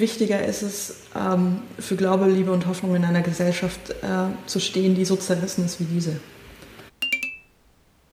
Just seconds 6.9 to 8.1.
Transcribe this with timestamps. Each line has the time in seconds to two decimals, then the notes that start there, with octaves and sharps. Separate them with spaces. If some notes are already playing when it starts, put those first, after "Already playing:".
7.02 F7
7.13 D7
7.23 E7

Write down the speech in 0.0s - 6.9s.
wichtiger ist es, ähm, für Glaube, Liebe und Hoffnung in einer Gesellschaft äh, zu stehen, die so zerrissen ist wie diese.